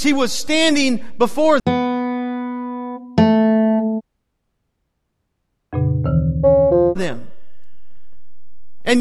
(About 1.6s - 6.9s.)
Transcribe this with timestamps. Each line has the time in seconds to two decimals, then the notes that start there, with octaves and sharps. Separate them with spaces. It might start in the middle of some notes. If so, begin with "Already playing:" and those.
1.67 B3
3.18 A3
5.73 F2 A#2 C#3
6.04 D2 D#3 E3
6.43 C#4
6.71 F3